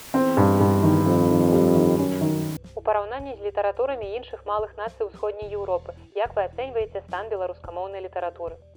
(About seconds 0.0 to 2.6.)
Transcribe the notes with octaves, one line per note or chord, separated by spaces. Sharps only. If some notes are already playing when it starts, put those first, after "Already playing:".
E2 C4
G2
G2
D#3
F2 C4
D#3
G3
D#3
F#2 C#4
D#3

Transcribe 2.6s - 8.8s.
У параўнанні з літаратурамі іншых малых нацый усходняй Еўропы, як вы ацэньваеце стан беларускамоўнай літаратуры?